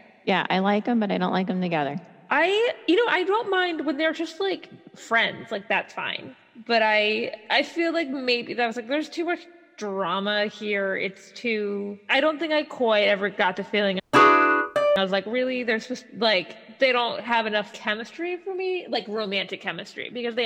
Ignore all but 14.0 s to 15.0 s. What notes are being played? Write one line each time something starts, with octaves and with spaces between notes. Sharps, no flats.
D4 E4 F#4 G#4 B4
D5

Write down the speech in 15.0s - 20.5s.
I was like, really? They're supposed, like, they don't have enough chemistry for me, like romantic chemistry, because they